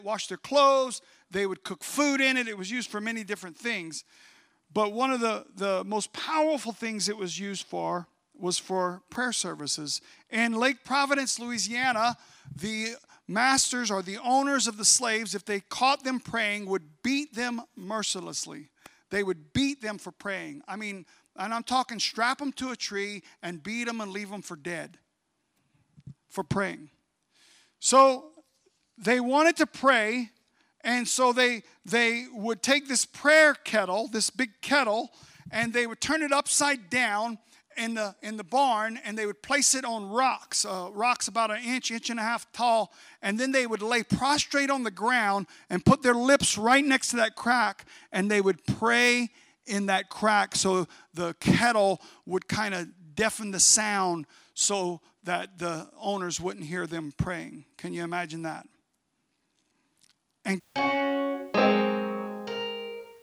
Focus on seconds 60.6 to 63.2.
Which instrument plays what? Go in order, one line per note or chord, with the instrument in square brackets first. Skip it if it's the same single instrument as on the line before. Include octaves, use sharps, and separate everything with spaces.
[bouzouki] C#4 F#4
[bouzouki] F#3 A#4 [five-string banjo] G#3 C4
[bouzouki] A#4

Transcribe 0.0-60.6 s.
wash their clothes. They would cook food in it. It was used for many different things. But one of the, the most powerful things it was used for was for prayer services. In Lake Providence, Louisiana, the masters or the owners of the slaves, if they caught them praying, would beat them mercilessly. They would beat them for praying. I mean, and I'm talking strap them to a tree and beat them and leave them for dead for praying. So they wanted to pray, and so they they would take this prayer kettle, this big kettle, and they would turn it upside down in the in the barn and they would place it on rocks uh, rocks about an inch inch and a half tall and then they would lay prostrate on the ground and put their lips right next to that crack and they would pray in that crack so the kettle would kind of deafen the sound so that the owners wouldn't hear them praying. Can you imagine that and